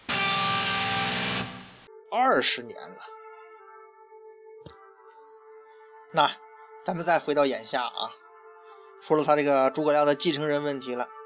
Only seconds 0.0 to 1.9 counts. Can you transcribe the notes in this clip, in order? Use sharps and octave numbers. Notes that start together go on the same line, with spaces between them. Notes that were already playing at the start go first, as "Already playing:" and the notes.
B1 G4